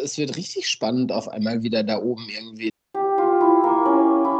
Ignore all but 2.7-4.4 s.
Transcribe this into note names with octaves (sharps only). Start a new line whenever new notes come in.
G4
F4
E4
A#3
C#4
E4